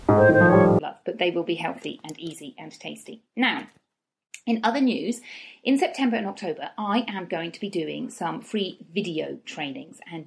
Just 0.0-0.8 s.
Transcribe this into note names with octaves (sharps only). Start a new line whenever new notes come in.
G#2
A2 C5
D#3 C5
F3
G3 C#5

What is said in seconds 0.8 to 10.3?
love, but they will be healthy and easy and tasty. Now, in other news, in September and October, I am going to be doing some free video trainings, and